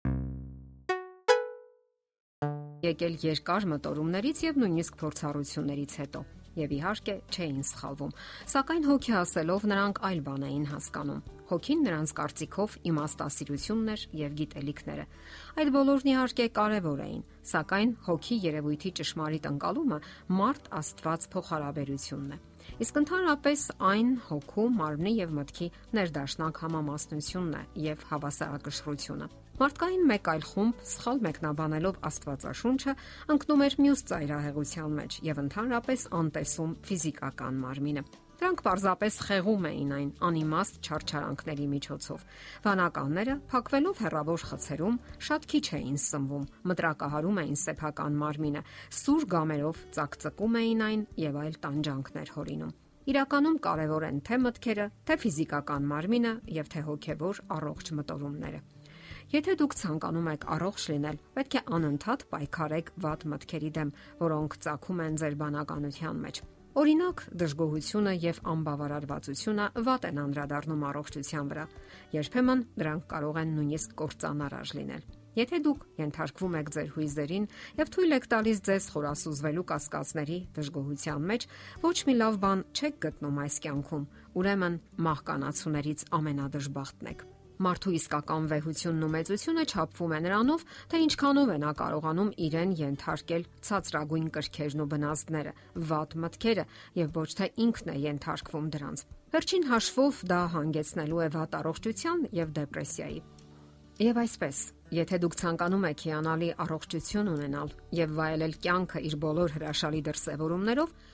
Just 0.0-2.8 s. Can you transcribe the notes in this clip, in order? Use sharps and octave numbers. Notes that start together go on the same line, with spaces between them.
C2
F#4
A4 B4 G#5
D3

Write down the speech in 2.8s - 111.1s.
եկել երկար մտորումներից եւ նույնիսկ փորձառություններից հետո եւ իհարկե չէին սխալվում։ Սակայն հոգի ասելով նրանք այլ բան էին հասկանում։ Հոգին նրանց կարծիքով իմաստասիրությունն էր եւ գիտելիքները։ Այդ բոլորն իհարկե կարեւոր էին, սակայն հոգի երևույթի ճշմարիտ ընկալումը մարդ Աստված փոխհարաբերությունն է։ Իսկ ընդհանրապես այն հոգու, մարմնի եւ մտքի ներդաշնակ համամասնությունն է եւ հավասարակշռությունը։ Մարդկային մեկ այլ խումբ սխալ մեկնաբանելով Աստվածաշունչը ընկնում էր մյուս ծայրահեղության մեջ եւ ընդհանրապես անտեսում ֆիզիկական մարմինը։ Դրանք պարզապես խեղում էին այն անիմաստ չարչարանքների միջոցով։ Վանականները, փակվելով հերավոր խցերում, շատ քիչ էին սնվում, մտրակահարում էին սեփական մարմինը, սուր գամերով цակծկում էին այն եւ այլ տանջանքներ հորինում։ Իրականում կարևոր են թե մտքերը, թե ֆիզիկական մարմինը եւ թե հոգեվոր առողջ մտորումները։ Եթե դուք ցանկանում եք առողջ լինել, պետք է անընդհատ պայքարեք վատ մտքերի դեմ, որոնք ցակում են ձեր բանականության մեջ։ Օրինակ, դժգոհությունը եւ անբավարարվածությունը վատ են անդրադառնում առողջության վրա։ Երբեմն դրանք կարող են նույնիսկ կործանարար լինել։ Եթե դուք ենթարկվում եք ձեր հույզերին եւ թույլ եք տալիս ձեզ խորասուզվելու կասկածների դժգոհության մեջ, ոչ մի լավ բան չեք գտնում այս կյանքում։ Ուրեմն մահկանացուներից ամենադժբախտն եք։ Մարդու իսկական վեհությունն ու մեծությունը չափվում է նրանով, թե ինչքանով է նա կարողանում իրեն ենթարկել ցածրագույն կրքերն ու բնազդները, վատ մտքերը եւ ոչ թե ինքն է ենթարկվում դրանց։ Վերջին հաշվով դա հանգեցնելու է վատ առողջության եւ դեպրեսիայի։ Եվ այսպես, եթե դուք ցանկանում եք հիանալի առողջություն ունենալ եւ վայելել կյանքը իր բոլոր հրաշալի դրսևորումներով,